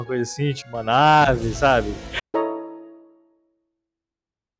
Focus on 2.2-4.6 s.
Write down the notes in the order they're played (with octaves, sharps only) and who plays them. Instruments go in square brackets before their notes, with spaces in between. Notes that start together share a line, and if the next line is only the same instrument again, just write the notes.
[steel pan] E4 A4 C#5 D#5 A#5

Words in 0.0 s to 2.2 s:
coisa assim, tipo uma nave, sabe?